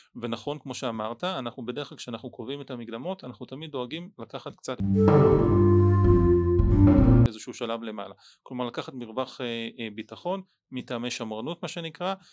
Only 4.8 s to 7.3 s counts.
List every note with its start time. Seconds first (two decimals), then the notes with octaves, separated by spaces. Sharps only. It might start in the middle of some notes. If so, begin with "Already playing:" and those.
Already playing: G2
4.95 A4
5.08 D3
5.16 C3 G4
5.24 A#2
5.30 A2 D#4
5.39 G2 F4
6.04 F2
6.59 A2
6.71 G2 D4
6.87 A2
6.93 C4
6.98 A2
7.04 A#2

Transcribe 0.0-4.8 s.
ונכון כמו שאמרת אנחנו בדרך כלל כשאנחנו קובעים את המקדמות אנחנו תמיד דואגים לקחת קצת